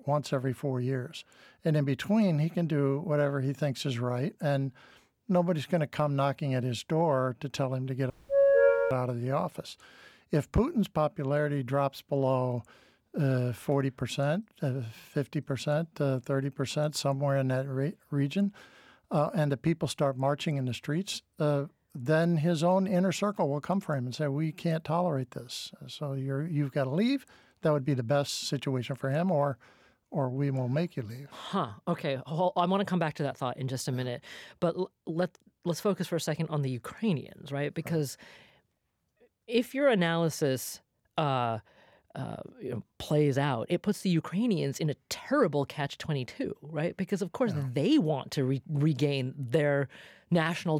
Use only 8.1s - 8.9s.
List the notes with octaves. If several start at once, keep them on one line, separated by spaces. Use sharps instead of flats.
C#5
A#4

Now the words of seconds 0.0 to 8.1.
once every four years. And in between, he can do whatever he thinks is right. And nobody's going to come knocking at his door to tell him to get